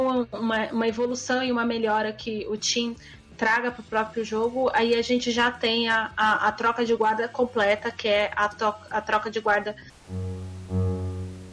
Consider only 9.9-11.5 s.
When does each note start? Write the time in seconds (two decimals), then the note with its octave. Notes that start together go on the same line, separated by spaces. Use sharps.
10.07 F#2
10.69 F#2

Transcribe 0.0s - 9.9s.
uma, uma evolução e uma melhora que o time traga para o próprio jogo, aí a gente já tem a, a, a, troca de guarda completa, que é a, to, a troca de guarda